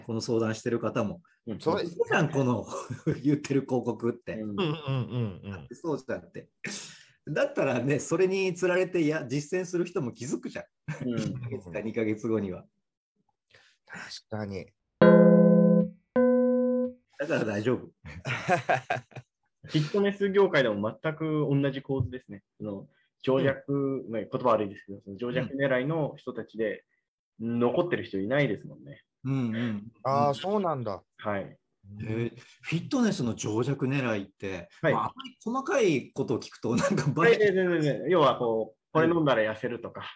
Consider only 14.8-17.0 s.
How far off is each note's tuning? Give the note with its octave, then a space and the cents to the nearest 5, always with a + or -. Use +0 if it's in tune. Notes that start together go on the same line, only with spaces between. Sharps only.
F3 -5 G#3 +0 B4 +45
B3 -30 B4 +40